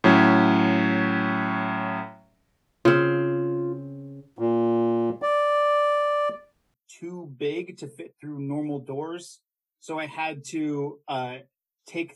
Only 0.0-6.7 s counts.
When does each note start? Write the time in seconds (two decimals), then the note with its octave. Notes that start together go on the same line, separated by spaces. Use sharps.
0.04 A2 F#3 C#4
2.85 C#3 C4 F4
4.39 A#2
5.22 D5